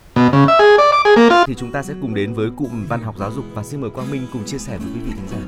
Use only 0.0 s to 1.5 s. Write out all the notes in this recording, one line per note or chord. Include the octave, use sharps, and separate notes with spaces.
B2
C#3
E5
G#4
D5
D6
G#4
A#3
F4